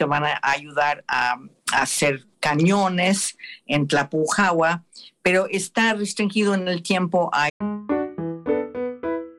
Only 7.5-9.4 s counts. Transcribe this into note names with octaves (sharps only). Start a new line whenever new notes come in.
G#3
D4 F#4
E3
B3 D4 A4
B3
E4 B4